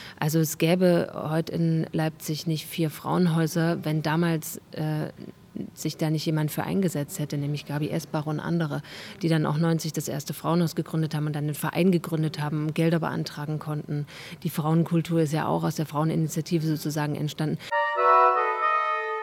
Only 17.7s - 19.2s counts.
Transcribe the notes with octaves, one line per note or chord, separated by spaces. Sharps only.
D5 A#5
F#4 B4 E5
A4 D#5
D#5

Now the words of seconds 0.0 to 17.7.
Also es gäbe heute in Leipzig nicht vier Frauenhäuser, wenn damals äh, sich da nicht jemand für eingesetzt hätte, nämlich Gabi Esbach und andere, die dann auch 90 das erste Frauenhaus gegründet haben und dann den Verein gegründet haben, Gelder beantragen konnten. Die Frauenkultur ist ja auch aus der Fraueninitiative sozusagen entstanden.